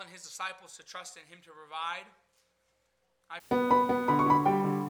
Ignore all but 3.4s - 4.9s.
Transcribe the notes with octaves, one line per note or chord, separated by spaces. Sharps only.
B3
B3 B5
B3
D3 B5
C#6
D3 B5
G3 G5
D3